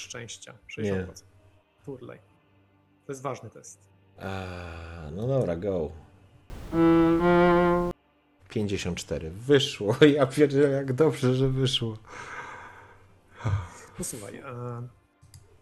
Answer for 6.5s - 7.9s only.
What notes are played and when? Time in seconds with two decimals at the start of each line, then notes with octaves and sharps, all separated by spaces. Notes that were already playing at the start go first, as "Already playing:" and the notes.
6.75 E3
7.22 F3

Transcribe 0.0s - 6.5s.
szczęścia. Nie. 60%. Turlej. To jest ważny test. A, no dobra, go.